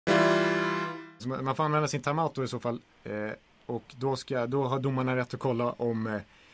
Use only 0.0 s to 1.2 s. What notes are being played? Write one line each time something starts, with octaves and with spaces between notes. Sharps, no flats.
E3 G3 E4 F4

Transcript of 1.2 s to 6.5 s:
man får använda sin timeout då i så fall. Och då, ska, då har domarna rätt att kolla om